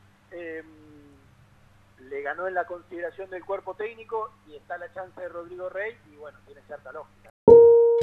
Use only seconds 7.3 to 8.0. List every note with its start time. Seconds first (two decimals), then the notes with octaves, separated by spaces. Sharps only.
7.48 A#4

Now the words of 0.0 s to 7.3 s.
em, le ganó en la consideración del cuerpo técnico y está la chance de Rodrigo Rey y bueno, tiene cierta lógica.